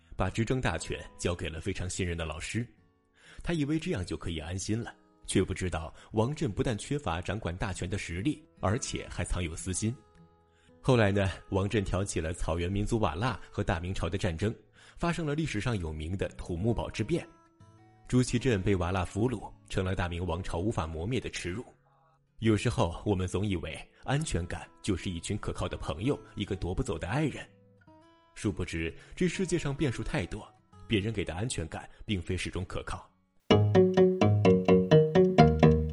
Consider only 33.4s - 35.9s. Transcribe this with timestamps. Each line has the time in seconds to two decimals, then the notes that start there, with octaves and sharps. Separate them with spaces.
33.51 G#2 G#4
33.75 F#3
33.97 F#3
34.22 G#2
34.45 F#2
34.69 F#2
34.92 D#3
35.15 F#3
35.39 D#2 F5
35.63 D#2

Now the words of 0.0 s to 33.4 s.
把执政大权交给了非常信任的老师，他以为这样就可以安心了。却不知道王振不但缺乏掌管大权的实力，而且还藏有私心。后来呢，王振挑起了草原民族瓦剌和大明朝的战争，发生了历史上有名的土木堡之变。朱祁镇被瓦剌俘虏，成了大明王朝无法磨灭的耻辱。有时候，我们总以为安全感就是一群可靠的朋友，一个夺不走的爱人。殊不知，这世界上变数太多，别人给的安全感并非始终可靠。